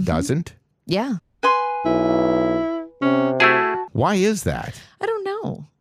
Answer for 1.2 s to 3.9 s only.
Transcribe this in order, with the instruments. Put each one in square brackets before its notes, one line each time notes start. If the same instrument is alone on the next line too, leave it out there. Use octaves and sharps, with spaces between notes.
[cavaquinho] B4 G#5 C6
[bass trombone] B1 [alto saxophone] E4
[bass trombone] C3 [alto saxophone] C#4
[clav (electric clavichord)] A3 E4 G#4 [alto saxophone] F#4 [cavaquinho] A5